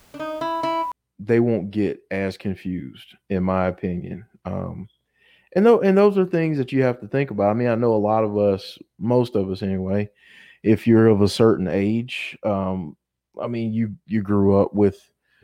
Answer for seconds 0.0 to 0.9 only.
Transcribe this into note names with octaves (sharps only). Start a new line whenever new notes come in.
D4
D#4
E4
E4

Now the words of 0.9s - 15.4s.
they won't get as confused in my opinion. Um and though and those are things that you have to think about. I mean, I know a lot of us, most of us anyway, if you're of a certain age, um, I mean, you you grew up with